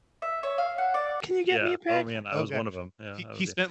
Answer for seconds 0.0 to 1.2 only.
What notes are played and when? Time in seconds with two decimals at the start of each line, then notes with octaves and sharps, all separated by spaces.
0.22 E5
0.43 C#5
0.58 F5
0.78 F#5
0.94 D5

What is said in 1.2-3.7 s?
Can you get yeah. me a pack? Oh man, I Oh, was one of them. Yeah, he, was- he spent